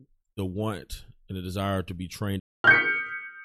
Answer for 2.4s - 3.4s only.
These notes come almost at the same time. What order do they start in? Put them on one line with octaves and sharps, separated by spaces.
F6 G6 C#7 B6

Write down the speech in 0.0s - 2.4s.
the want and the desire to be trained